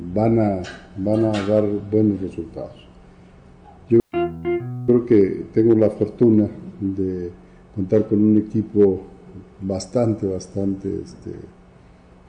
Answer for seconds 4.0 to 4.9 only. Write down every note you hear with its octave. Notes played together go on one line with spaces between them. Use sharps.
E2 F4
F4
B2